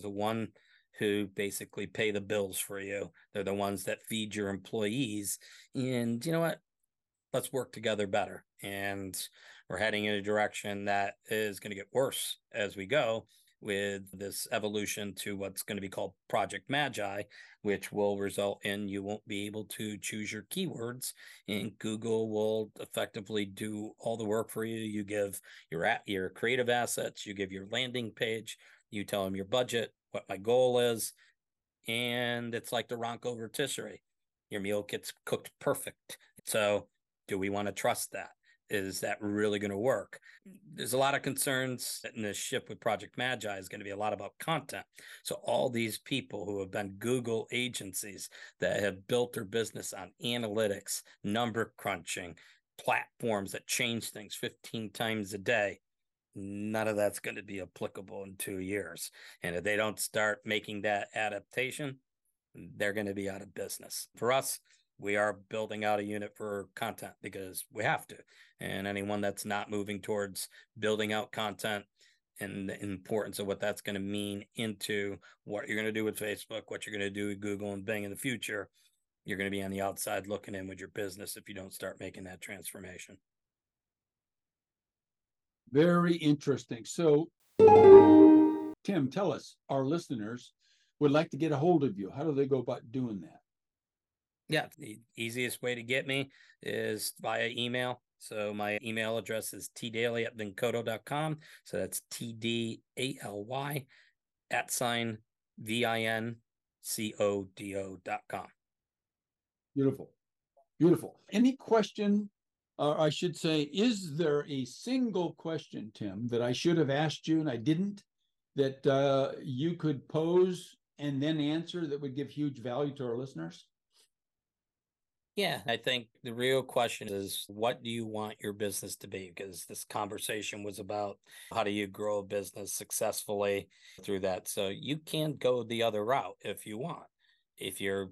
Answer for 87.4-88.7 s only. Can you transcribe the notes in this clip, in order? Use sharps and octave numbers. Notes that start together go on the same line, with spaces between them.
A4
G#5
F5
G4
D#4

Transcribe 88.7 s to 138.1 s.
Tim, tell us, our listeners would like to get a hold of you. How do they go about doing that? Yeah, the easiest way to get me is via email. So my email address is tdaly at vincodo.com. So that's T D A L Y at sign V I N C O D O dot com. Beautiful. Beautiful. Any question, or I should say, is there a single question, Tim, that I should have asked you and I didn't, that uh, you could pose and then answer that would give huge value to our listeners? Yeah, I think the real question is what do you want your business to be? Because this conversation was about how do you grow a business successfully through that. So you can go the other route if you want, if your